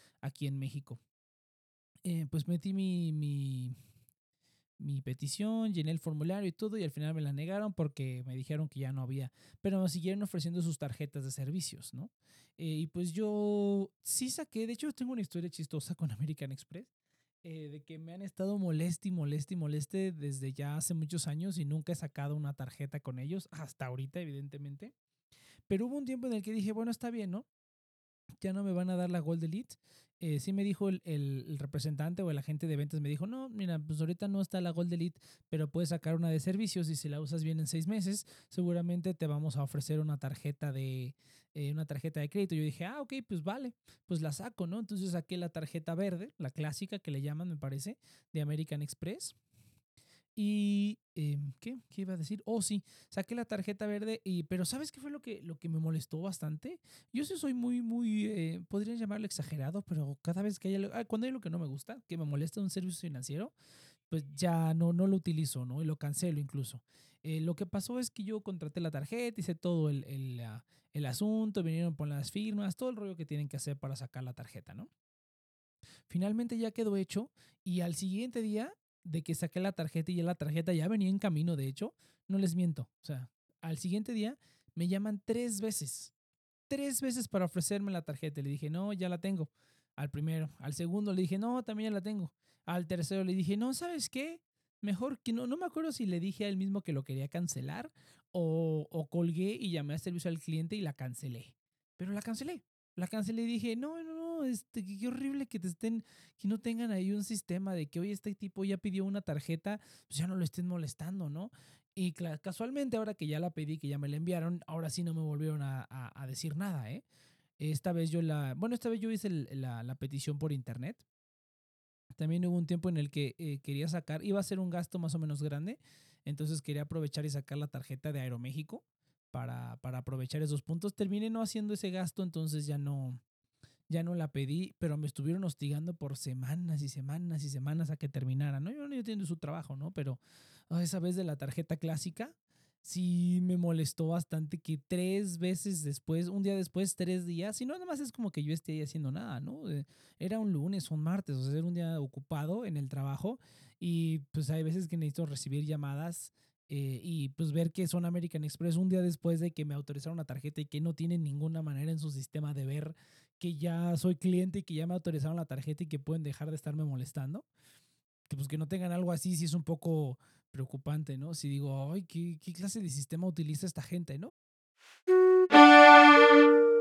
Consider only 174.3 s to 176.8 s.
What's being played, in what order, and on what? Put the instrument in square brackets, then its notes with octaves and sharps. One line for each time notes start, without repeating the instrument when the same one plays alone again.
[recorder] F#4
[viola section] D4 [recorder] F#5
[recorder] A#4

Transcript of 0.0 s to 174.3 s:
aquí en México. Eh, pues metí mi, mi, mi petición, llené el formulario y todo y al final me la negaron porque me dijeron que ya no había, pero me siguieron ofreciendo sus tarjetas de servicios, ¿no? Eh, y pues yo sí saqué, de hecho tengo una historia chistosa con American Express. Eh, de que me han estado moleste y moleste y moleste desde ya hace muchos años y nunca he sacado una tarjeta con ellos, hasta ahorita evidentemente. Pero hubo un tiempo en el que dije, bueno, está bien, ¿no? Ya no me van a dar la Gold Elite. Eh, sí me dijo el, representante o el agente de ventas, me dijo, no, mira, pues ahorita no está la Gold Elite, pero puedes sacar una de servicios y si la usas bien en seis meses, seguramente te vamos a ofrecer una tarjeta de, eh, una tarjeta de crédito. Yo dije, ah, ok, pues vale, pues la saco, ¿no? Entonces saqué la tarjeta verde, la clásica que le llaman, me parece, de American Express. Y, em, ¿qué? ¿qué iba a decir? Oh, sí, saqué la tarjeta verde, y, pero ¿sabes qué fue lo que, lo que me molestó bastante? Yo sí soy muy, muy, eh, podrían llamarlo exagerado, pero cada vez que hay algo, ah, cuando hay lo que no me gusta, que me molesta un servicio financiero, pues ya no, no lo utilizo, ¿no? Y lo cancelo incluso. Eh, lo que pasó es que yo contraté la tarjeta, hice todo el, el, el asunto, vinieron por las firmas, todo el rollo que tienen que hacer para sacar la tarjeta, ¿no? Finalmente ya quedó hecho y al siguiente día de que saqué la tarjeta y ya la tarjeta ya venía en camino, de hecho, no les miento. O sea, al siguiente día me llaman tres veces, tres veces para ofrecerme la tarjeta. Le dije, no, ya la tengo. Al primero, al segundo le dije, no, también ya la tengo. Al tercero le dije, no, ¿sabes qué? Mejor que no, no me acuerdo si le dije a él mismo que lo quería cancelar o, colgué y llamé a servicio al cliente y la cancelé. Pero la cancelé la cancelé y dije, no, no, este, qué horrible que te estén, que no tengan ahí un sistema de que, oye, este tipo ya pidió una tarjeta, pues ya no lo estén molestando, ¿no? Y casualmente ahora que ya la pedí, que ya me la enviaron, ahora sí no me volvieron a, decir nada, ¿eh? Esta vez yo la, bueno, esta vez yo hice la, petición por internet. También hubo un tiempo en el que eh, quería sacar, iba a ser un gasto más o menos grande, entonces quería aprovechar y sacar la tarjeta de Aeroméxico para, para aprovechar esos puntos. Terminé no haciendo ese gasto, entonces ya no, ya no la pedí, pero me estuvieron hostigando por semanas y semanas y semanas a que terminara, ¿no? Yo no entiendo su trabajo, ¿no? Pero ah, esa vez de la tarjeta clásica, sí me molestó bastante que tres veces después, un día después, tres días, y no nada más es como que yo esté ahí haciendo nada, ¿no? Eh, era un lunes, un martes, o sea, era un día ocupado en el trabajo y pues hay veces que necesito recibir llamadas eh, y pues ver que son American Express un día después de que me autorizaron una tarjeta y que no tienen ninguna manera en su sistema de ver que ya soy cliente y que ya me autorizaron la tarjeta y que pueden dejar de estarme molestando. que, pues, que no tengan algo así, sí es un poco preocupante, ¿no? Si digo, ay, ¿qué, qué clase de sistema utiliza esta gente, ¿no?